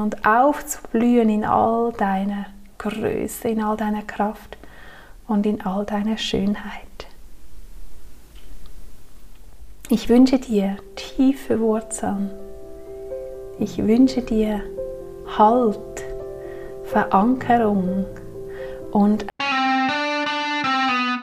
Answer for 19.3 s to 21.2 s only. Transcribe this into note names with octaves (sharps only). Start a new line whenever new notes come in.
C#4
C4
D4
D4
C4
B3